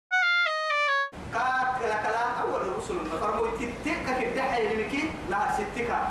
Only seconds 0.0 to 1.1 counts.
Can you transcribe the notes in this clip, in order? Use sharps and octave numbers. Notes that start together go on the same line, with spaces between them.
F#5
F5
D#5
D5
C#5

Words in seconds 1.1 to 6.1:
كاك لكلا أول الرسل فرموا تتك كده حيلمكي نهار ستك.